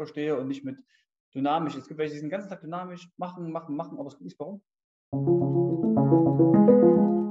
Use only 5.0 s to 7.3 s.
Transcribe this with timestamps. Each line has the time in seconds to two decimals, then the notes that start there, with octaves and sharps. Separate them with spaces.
5.13 C#3
5.27 F3
5.41 C#3
5.55 F3
5.69 E3
5.83 A3
5.97 C#3
6.12 E3
6.26 C#3
6.39 E3
6.54 G#3
6.68 B3
6.82 F3
6.96 G#3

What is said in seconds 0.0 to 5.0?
verstehe und nicht mit dynamisch. Es gibt welche, die den ganzen Tag dynamisch, machen, machen, machen, aber es gibt nicht warum.